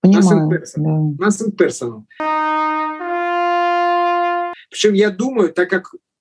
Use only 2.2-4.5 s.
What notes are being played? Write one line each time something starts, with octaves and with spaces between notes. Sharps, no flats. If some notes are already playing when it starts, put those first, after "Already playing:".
Already playing: D#4
F4